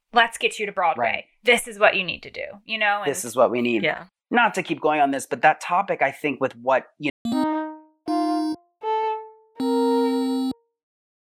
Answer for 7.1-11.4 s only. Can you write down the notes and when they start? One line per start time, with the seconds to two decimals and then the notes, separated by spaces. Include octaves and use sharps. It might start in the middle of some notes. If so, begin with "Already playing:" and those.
7.25 A#3
7.32 C4 D#4
8.08 D#4 F4
8.83 A4
9.59 C4 A#4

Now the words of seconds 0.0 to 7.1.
Let's get you to Broadway. Right. This is what you need to do." You know? And This is what we need. yeah not to keep going on this, but that topic, I think, with what, you